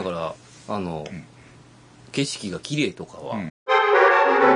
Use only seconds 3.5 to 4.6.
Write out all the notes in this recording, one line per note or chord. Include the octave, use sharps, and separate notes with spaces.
G#4 A4 C5 G5 C6 D#6
G#4
F#4 G4 A#4 B4 C#5
A#4 C#5 A5
C4 C#4 G#4 A#4
D#2 C4 C#4 A4 B4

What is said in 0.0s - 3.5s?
だからあの、ん。景色が綺麗とかは、うん。